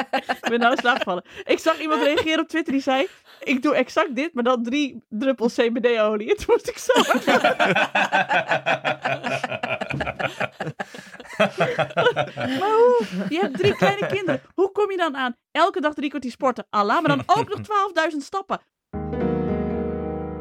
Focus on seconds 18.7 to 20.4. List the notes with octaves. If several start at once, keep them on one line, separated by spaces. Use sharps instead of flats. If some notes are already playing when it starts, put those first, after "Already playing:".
D#2 G#3
B3
D#3 F#3 A#3
D#2 G#3
A#3
D#3 G#3
D#3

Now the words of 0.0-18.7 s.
Ik ben nou in slaap gevallen. Ik zag iemand reageren op Twitter die zei: Ik doe exact dit, maar dan drie druppels CBD-olie. En toen moest ik zo. maar hoe? Je hebt drie kleine kinderen. Hoe kom je dan aan elke dag drie kwartier sporten? Allah, maar dan ook nog 12.000 stappen.